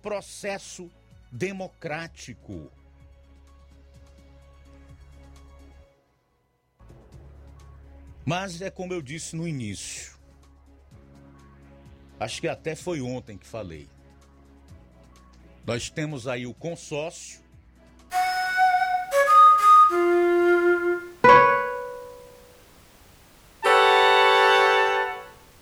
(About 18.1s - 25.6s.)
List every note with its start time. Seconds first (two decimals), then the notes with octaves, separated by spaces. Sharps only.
18.13 F#5
19.13 C#5
19.27 D#6
19.59 D#6
19.90 F4
21.24 B4 C#5
23.64 G4 A4 B4 C#5 F#5 A5